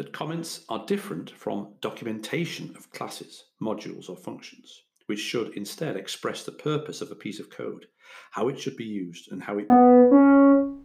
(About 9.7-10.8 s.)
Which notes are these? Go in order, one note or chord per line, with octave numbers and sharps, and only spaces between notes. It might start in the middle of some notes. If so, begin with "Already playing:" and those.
Already playing: B3
C#4